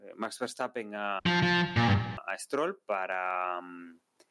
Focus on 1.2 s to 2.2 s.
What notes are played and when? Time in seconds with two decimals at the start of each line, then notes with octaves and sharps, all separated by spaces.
1.26 F3
1.43 F3
1.77 A#2
1.88 G2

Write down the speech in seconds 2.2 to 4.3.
a Stroll para,